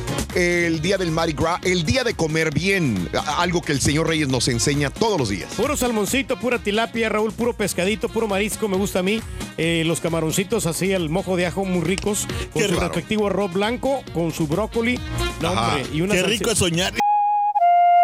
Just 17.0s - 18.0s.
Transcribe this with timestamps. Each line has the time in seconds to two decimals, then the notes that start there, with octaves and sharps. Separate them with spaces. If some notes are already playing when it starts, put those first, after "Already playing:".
Already playing: G#5
17.54 G#5
17.60 F5